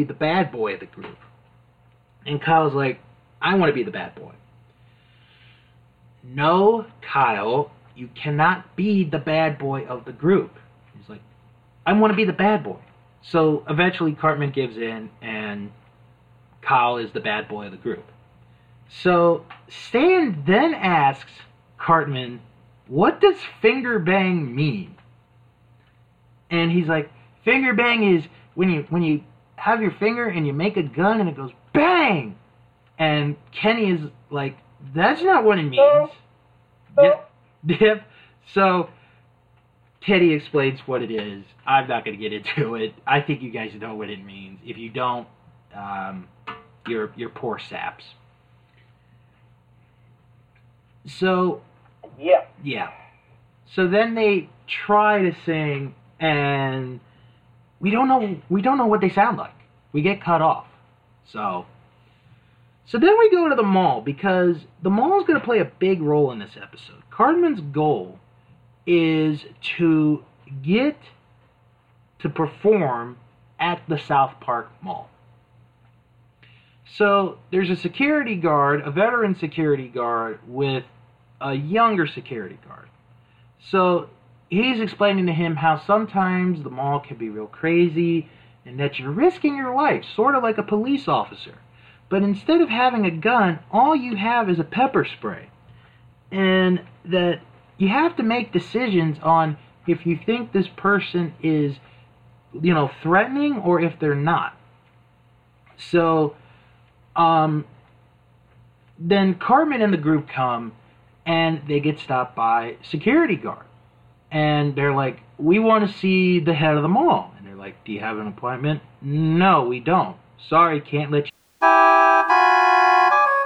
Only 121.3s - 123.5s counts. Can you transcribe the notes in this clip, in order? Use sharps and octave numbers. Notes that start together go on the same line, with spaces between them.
E4 G4 G#5
F4 F#4 G#5 B5
D5 G#5
C#5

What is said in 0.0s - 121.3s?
the bad boy of the group and kyle's like i want to be the bad boy no kyle you cannot be the bad boy of the group he's like i want to be the bad boy so eventually cartman gives in and kyle is the bad boy of the group so stan then asks Cartman, what does finger bang mean? And he's like, finger bang is when you when you have your finger and you make a gun and it goes bang. And Kenny is like, that's not what it means. No. Yep. So Teddy explains what it is. I'm not going to get into it. I think you guys know what it means. If you don't, um, you're you're poor saps. So Yeah. yeah. So then they try to sing, and we don't know we don't know what they sound like. We get cut off. So so then we go to the mall because the mall is going to play a big role in this episode. Cartman's goal is to get to perform at the South Park Mall. So there's a security guard, a veteran security guard with a younger security guard. So he's explaining to him how sometimes the mall can be real crazy and that you're risking your life, sort of like a police officer. But instead of having a gun, all you have is a pepper spray. And that you have to make decisions on if you think this person is, you know, threatening or if they're not. So, um, then cartman and the group come and they get stopped by security guard. And they're like, "We want to see the head of the mall." And they're like, "Do you have an appointment?" "No, we don't. Sorry, can't let